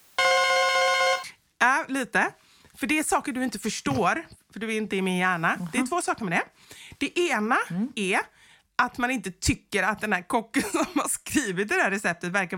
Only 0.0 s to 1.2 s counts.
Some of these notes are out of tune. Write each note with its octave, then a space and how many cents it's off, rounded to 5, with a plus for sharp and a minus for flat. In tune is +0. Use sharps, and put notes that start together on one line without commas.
C5 +20 F#5 -25 C6 +20